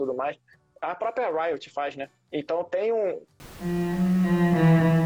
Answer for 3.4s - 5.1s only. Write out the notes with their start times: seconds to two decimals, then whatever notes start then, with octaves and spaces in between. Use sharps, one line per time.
3.61 F3
3.93 F#3
4.24 F3
4.56 E3